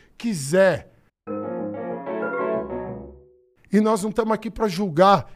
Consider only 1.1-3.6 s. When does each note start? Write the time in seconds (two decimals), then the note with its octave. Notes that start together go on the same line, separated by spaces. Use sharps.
1.27 G#2 A#4
1.43 F3 A#3 C#4
1.59 G#2
1.74 F3 A#3 C#4
1.91 C#3
2.06 F#3 A3 C#4 E4
2.22 C#3 B4
2.33 G4
2.38 F#3 A3 C#4 E4 F#4
2.54 C#2
2.70 B2 F#3
2.86 C#2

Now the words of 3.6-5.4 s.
E nós não estamos aqui para julgar.